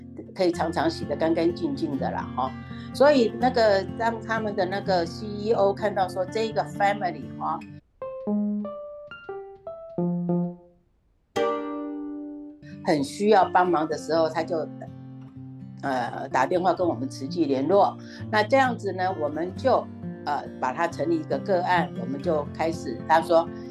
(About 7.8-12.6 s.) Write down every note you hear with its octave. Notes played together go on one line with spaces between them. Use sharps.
C5
G#3
D5
F6
G4
E5
F3
F3
D4 G4 A#4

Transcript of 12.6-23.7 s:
很需要帮忙的时候，他就呃打电话跟我们慈济联络。那这样子呢，我们就呃把它成立一个个案，我们就开始他说。